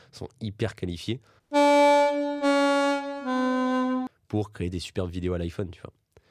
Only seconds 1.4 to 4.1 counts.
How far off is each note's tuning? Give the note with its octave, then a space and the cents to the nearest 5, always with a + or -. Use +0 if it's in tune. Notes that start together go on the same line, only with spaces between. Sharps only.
D4 -30
C#4 +25
C4 -45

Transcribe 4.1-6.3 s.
pour créer des superbes vidéos à l'iPhone, tu vois.